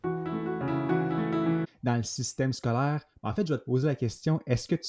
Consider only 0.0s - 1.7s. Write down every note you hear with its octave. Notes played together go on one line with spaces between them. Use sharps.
E3 F#4
E4
A3
F#4
C#3
E4
E3 F#4
E4
A3
E4
E3